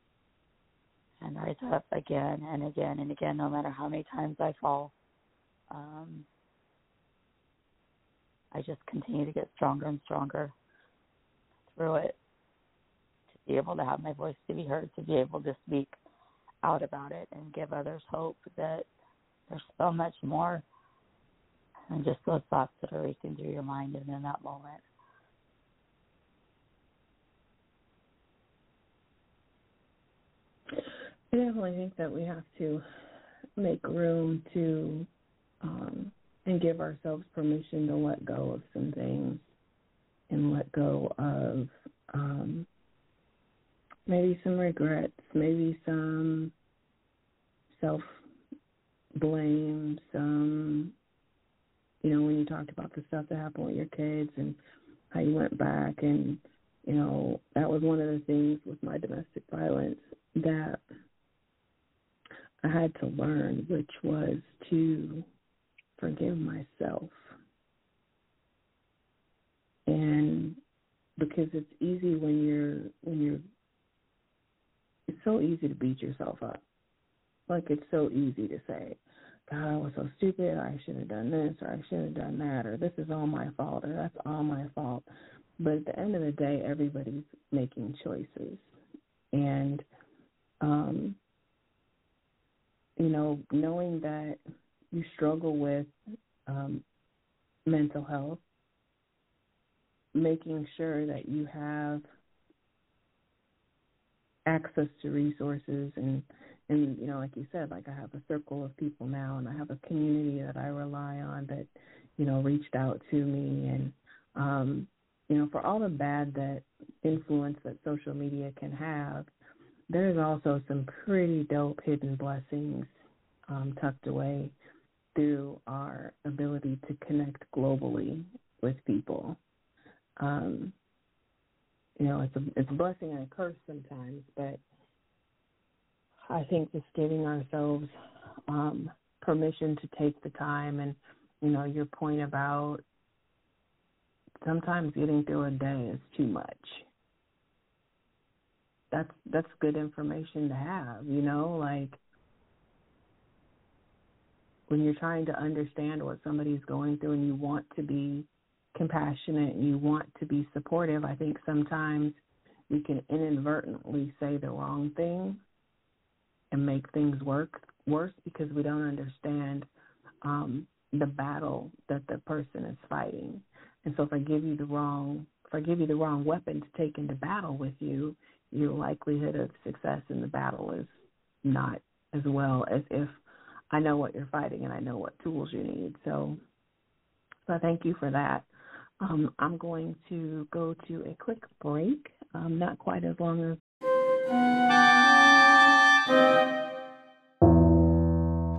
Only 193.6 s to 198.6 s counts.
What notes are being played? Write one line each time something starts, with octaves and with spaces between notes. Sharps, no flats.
C5
B3 F#5
G5 A5 D6
C#4
C4 D#5 G5
E2